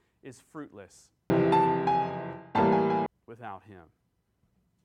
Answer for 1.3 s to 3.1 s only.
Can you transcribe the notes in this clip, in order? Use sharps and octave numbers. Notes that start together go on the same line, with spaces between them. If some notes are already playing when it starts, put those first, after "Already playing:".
Already playing: F#1 F2 C3 E3
A5
G#5
A2 E3 G3 A#3 A5
G#5
G#5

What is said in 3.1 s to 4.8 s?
without Him.